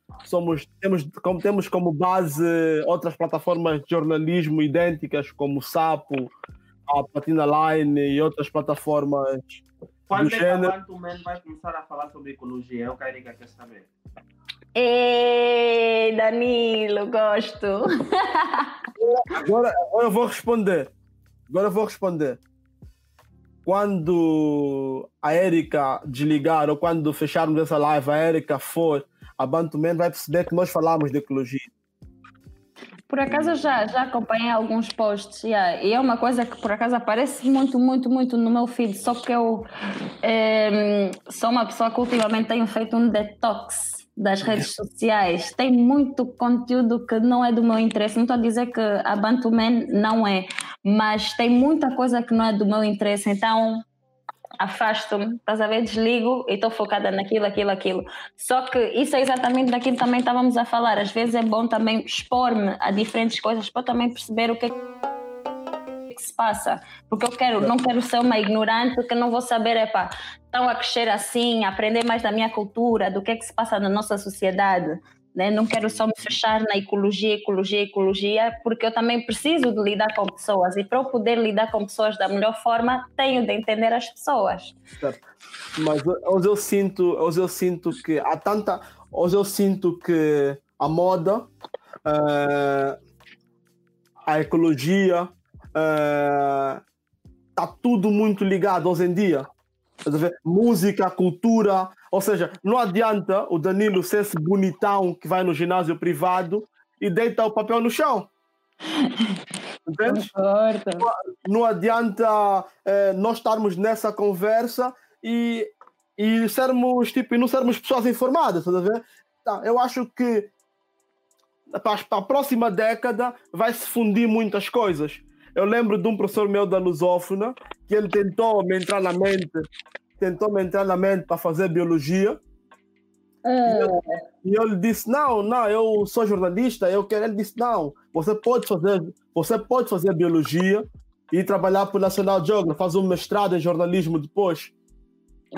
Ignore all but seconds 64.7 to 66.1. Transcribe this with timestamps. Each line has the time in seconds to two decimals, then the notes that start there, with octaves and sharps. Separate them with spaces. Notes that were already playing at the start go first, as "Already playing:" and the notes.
Already playing: B3 C4
65.03 C#4
65.45 C4 D4
65.67 E4
65.73 D#4
65.87 C4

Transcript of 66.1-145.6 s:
que se passa. Porque eu quero, não quero ser uma ignorante que não vou saber, epá, estão a crescer assim, aprender mais da minha cultura, do que é que se passa na nossa sociedade. Né? Não quero só me fechar na ecologia, ecologia, ecologia, porque eu também preciso de lidar com pessoas e para eu poder lidar com pessoas da melhor forma, tenho de entender as pessoas. Certo. Mas hoje eu sinto, hoje eu sinto que há tanta, hoje eu sinto que a moda, eh, a ecologia, está tudo muito ligado hoje em dia. Música, cultura, ou seja, não adianta o Danilo ser esse bonitão que vai no ginásio privado e deita o papel no chão. Concordo. não adianta eh, nós estarmos nessa conversa e, e sermos tipo e não sermos pessoas informadas, estás a ver? Tá, eu acho que para a próxima década vai se fundir muitas coisas. Eu lembro de um professor meu da lusófona que ele tentou me entrar na mente, tentou me entrar na mente para fazer biologia. E eu lhe disse: Não, não, eu sou jornalista, eu quero. Ele disse: Não, você pode fazer, você pode fazer biologia e trabalhar para o National Geographic, fazer um mestrado em jornalismo depois.